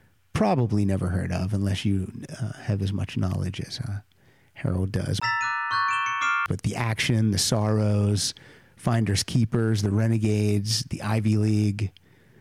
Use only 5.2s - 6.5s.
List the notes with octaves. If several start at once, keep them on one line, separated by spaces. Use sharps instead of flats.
A#5 E6 A6 B6 F7
D6 F#6 D#7
C#6 F#6 G6 A6
D7 E7 G7
C#7
D6 F6 C7 D7 E7